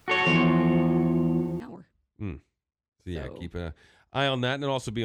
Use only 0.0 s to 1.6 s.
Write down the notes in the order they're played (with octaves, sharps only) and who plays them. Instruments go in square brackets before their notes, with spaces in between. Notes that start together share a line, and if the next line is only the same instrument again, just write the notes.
[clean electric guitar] F#4 A4 C#5
E2 F3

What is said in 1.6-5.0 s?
hour. Mm. So yeah, So- keep an eye on that, and it'll also be